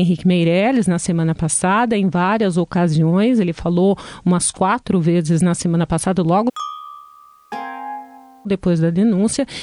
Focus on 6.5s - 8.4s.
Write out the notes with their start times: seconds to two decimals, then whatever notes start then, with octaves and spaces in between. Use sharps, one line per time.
6.56 D6 D#6
7.52 C4 A#4 F5 G#5